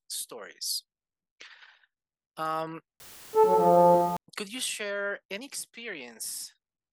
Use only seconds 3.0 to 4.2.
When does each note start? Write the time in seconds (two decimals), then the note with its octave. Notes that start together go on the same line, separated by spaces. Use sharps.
3.35 A4
3.45 F#3
3.55 F3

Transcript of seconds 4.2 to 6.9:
could you share any experience